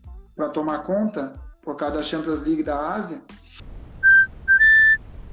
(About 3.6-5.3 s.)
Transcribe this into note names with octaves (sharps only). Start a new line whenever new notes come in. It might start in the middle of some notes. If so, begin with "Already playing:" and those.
G6
G6
A6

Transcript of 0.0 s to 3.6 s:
para tomar conta por causa da Champions League da Ásia,